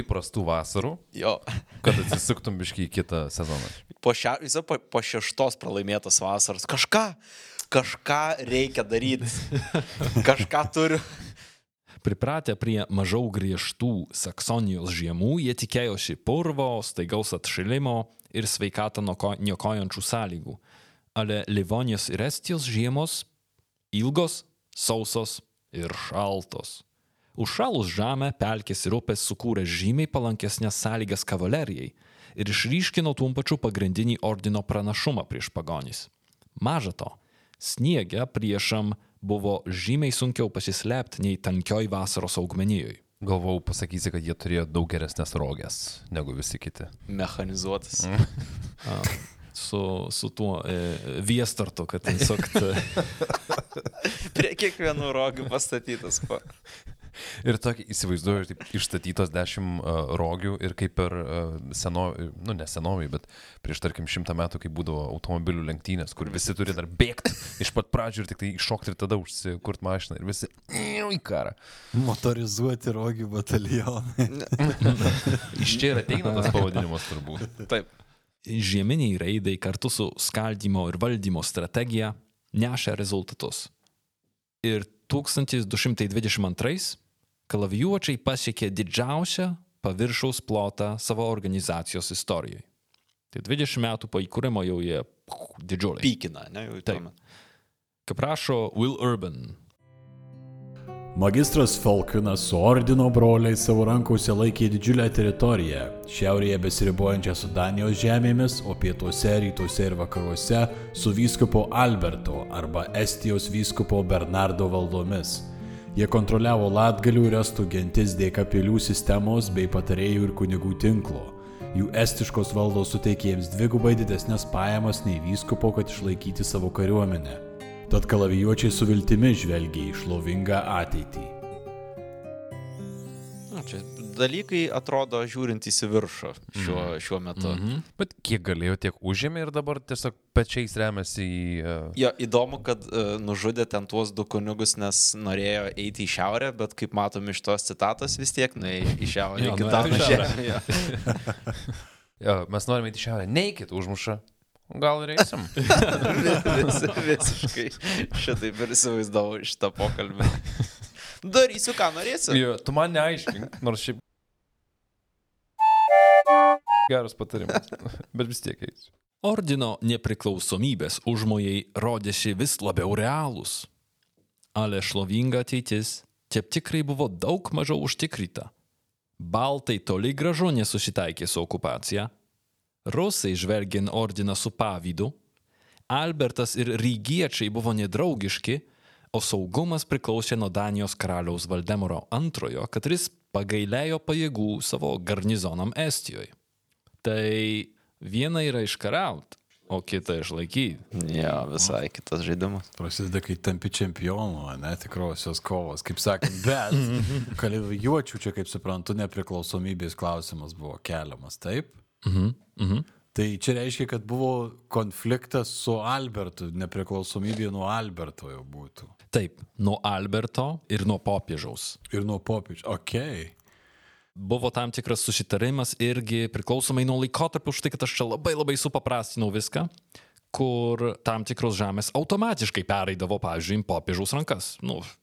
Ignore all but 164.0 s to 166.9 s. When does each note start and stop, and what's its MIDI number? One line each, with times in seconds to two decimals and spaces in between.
165.59 165.87 81
165.59 165.87 82
165.89 166.20 74
165.89 166.20 77
165.89 166.20 79
166.26 166.52 62
166.26 166.52 74
166.26 166.52 79
166.26 166.52 85
166.68 166.86 80
166.68 166.86 82